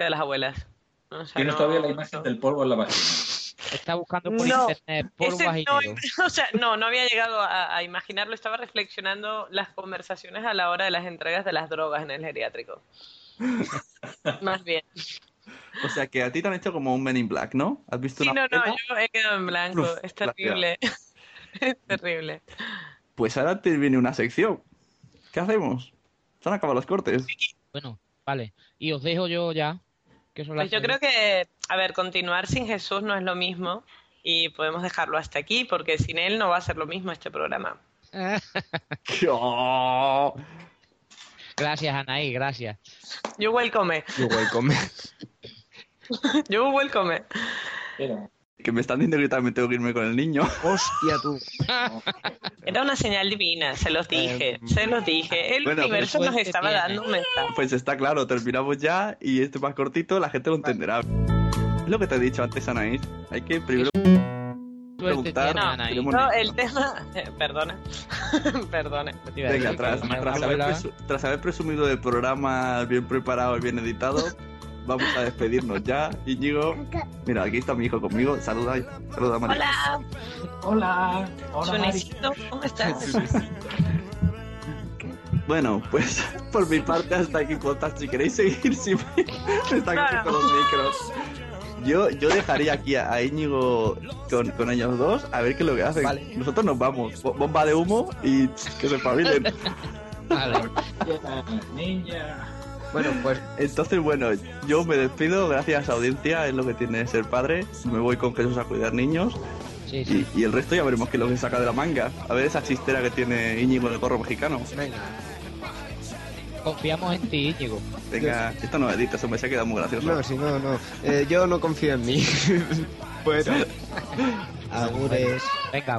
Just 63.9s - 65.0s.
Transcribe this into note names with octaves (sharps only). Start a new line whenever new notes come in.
G3
F#3
B2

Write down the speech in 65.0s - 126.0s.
preguntar. tiene, No, niños. el tema. eh, perdona. perdona. Venga, tras, tras haber presu- tras haber presumido del programa bien preparado y bien editado, vamos a despedirnos ya. Íñigo, mira, aquí está mi hijo conmigo. Saluda, saluda a María. Hola. Hola. Sunecito, ¿cómo estás? Bueno, pues por mi parte hasta aquí podcast. Si queréis seguir, si me, están quitando los micros. Yo, yo dejaría aquí a, Íñigo con, con ellos dos a ver qué es lo que hacen. Nosotros nos vamos. Bo- Bomba de humo y que se espabilen. Niña. Bueno, pues. Entonces, bueno, yo me despido. Gracias, audiencia. Es lo que tiene ser padre. Me voy con Jesús a cuidar niños. Sí, Y, y el resto ya veremos qué es lo que saca de la manga. A ver esa chistera que tiene Íñigo en el gorro mexicano. Venga. Confiamos en ti, Íñigo. Venga, esto no edita, eso me se ha quedado muy gracioso. No, si no, no. Eh, yo no confío en mí. bueno. Agures. Venga,